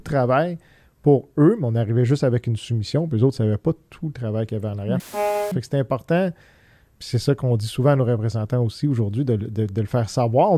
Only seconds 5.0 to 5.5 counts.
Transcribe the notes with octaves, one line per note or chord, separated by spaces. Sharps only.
G#3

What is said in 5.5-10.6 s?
Fait que c'était important c'est ça qu'on dit souvent à nos représentants aussi aujourd'hui, de, le faire savoir à